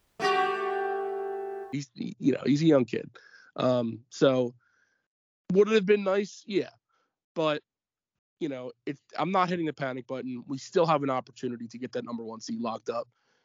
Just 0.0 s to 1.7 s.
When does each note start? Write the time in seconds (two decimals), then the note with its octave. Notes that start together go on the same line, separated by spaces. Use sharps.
0.20 A3 F#4 G4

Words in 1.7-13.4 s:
He's you know he's a young kid. Um, so would it have been nice? Yeah, but you know, it's I'm not hitting the panic button. We still have an opportunity to get that number one seed locked up,